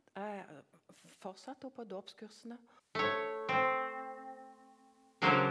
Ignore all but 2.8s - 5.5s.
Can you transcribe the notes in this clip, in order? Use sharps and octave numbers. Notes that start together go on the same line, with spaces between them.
A3 C#5
C4
C#3 F#3 A#3 D4 A4 C5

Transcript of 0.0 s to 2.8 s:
eh, fortsatte hun på dåpskursene,